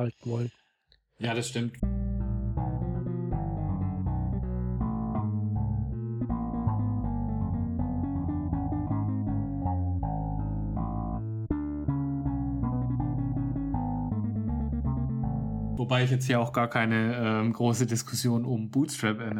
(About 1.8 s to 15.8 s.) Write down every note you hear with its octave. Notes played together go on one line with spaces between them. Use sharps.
A#1 G3
A2
B1 D#3
F3
B2
F3
G1 E3
D#3
F#2
D3
B1 D#3
G3
B2 F#3
A1 A3
G#2
C2
A#2
B3
A1 A#3
A#3
G#2
B3
G1 A#3
A3
F2
A#3
F#1 B3
C#4
E2
D4
G#1 C#4
D4
G#2 C#4
C4
G1 C#4
F2
G#1
G#2
A1
A2
D2 D4
C#3 C#4
B1 C#4
B2 A#3
B3
C4
C#4
G#1 D4
C#4
G#2 C#4
C#4
G#1 B3
G#2 A3
A#3
A3
C#2 A#3
A3
A#3
C3 A3
A#3
A3
G#1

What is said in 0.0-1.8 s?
halten wollen. Ja, das stimmt.